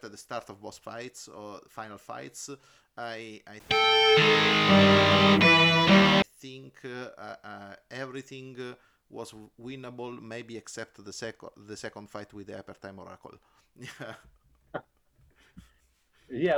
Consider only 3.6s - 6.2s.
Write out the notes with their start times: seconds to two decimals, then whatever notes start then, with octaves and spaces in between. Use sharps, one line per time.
3.71 A4 G5
4.17 D#3 G#3
4.67 G2 G3
5.42 E3 B4
5.87 D#2 G3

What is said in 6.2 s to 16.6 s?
think uh, uh, everything was winnable, maybe except the second the second fight with the Hypertime Oracle. Yeah. Yeah,